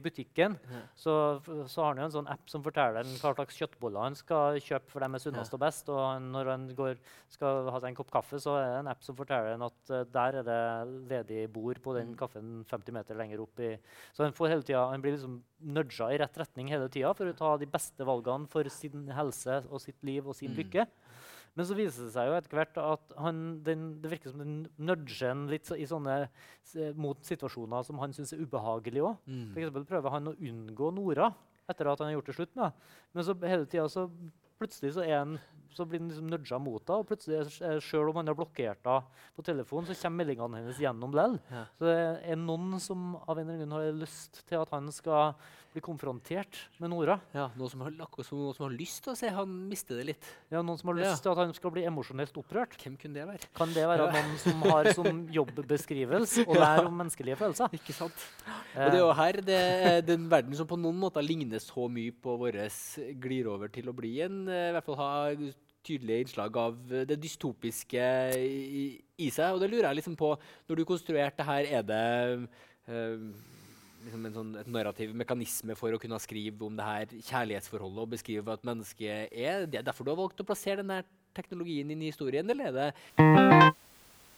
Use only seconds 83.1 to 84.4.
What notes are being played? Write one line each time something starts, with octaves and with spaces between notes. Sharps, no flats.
D#3
G3 C4
D#3 F4
C5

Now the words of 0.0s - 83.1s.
butikken, Ja. så, så har han jo en sånn app som forteller han hva slags kjøttboller han skal kjøpe, for dem er sunnest Ja. og best. Og når han går, skal ha seg en kopp kaffe, så er det en app som forteller han at uh, der er det ledig bord på den Mm. kaffen 50 meter lenger opp i Så han, får hele tiden, han blir liksom nudga i rett retning hele tida for å ta de beste valgene for sin helse og sitt liv og sin Mm. lykke. Men så viser det seg jo etter hvert at han, den, det virker som den nudger han litt så, i sånne, mot situasjoner som han syns er ubehagelige òg. Mm. Eksempel prøver han å unngå Nora etter at han har gjort det slutt med. Men så hele tida så plutselig så, han, så blir han liksom nudga mot henne. Og plutselig, eh, selv om han har blokkert henne på telefonen, så kommer meldingene hennes gjennom likevel. Ja. Så det er noen som av en eller annen grunn har lyst til at han skal bli konfrontert med Nora. Ja, Noen som har, akkurat som har lyst til å se han miste det litt. Ja, noen som har Ja. lyst til at han skal bli emosjonelt opprørt. Hvem kunne det være? Kan det være Ja. noen som har som jobbbeskrivelse å lære om menneskelige følelser? Ikke sant? Eh, Og det er jo her det er den verden som på noen måter ligner så mye på vår, glir over til å bli en eh, I hvert fall ha tydelige innslag av det dystopiske i, i seg. Og det lurer jeg liksom på Når du konstruerte det her, er det eh, liksom en sånn, et narrativ mekanisme for å kunne skrive om det her kjærlighetsforholdet og beskrive hva et menneske er? Det er derfor du har valgt å plassere denne teknologien inn i historien, eller er det